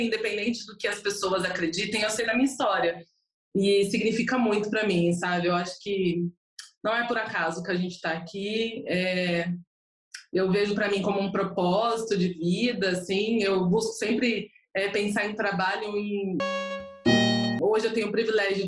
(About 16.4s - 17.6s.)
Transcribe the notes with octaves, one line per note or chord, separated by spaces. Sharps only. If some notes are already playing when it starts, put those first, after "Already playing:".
Already playing: G3 C#5
A#2 G3 A#3 D#5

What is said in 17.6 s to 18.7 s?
hoje eu tenho o privilégio